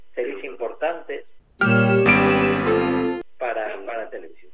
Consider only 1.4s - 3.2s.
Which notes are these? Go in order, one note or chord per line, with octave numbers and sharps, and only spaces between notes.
A#2 G3 G4 C#5 F6 E7
G#1 G3 B3 C#4 B4 D7
C4 F4 A4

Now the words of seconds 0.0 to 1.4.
series importantes